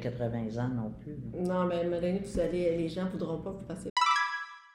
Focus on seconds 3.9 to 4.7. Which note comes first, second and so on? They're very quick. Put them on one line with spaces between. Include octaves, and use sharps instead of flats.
B5 E6 D6 B6 G#6